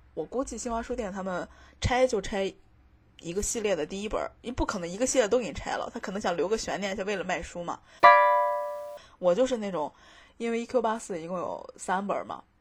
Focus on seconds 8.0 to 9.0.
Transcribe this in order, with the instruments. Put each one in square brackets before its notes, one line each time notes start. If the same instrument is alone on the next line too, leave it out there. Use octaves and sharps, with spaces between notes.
[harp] D5 F5 B5 D6 G#6 B6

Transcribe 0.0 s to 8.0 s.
我估计新华书店他们拆就拆一个系列的第一本，你不可能一个系列都给你拆了，他可能想留个悬念，就为了卖书嘛。